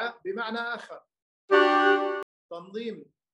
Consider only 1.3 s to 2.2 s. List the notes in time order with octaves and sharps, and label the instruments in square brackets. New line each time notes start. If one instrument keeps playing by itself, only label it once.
[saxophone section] D4 F#4 G4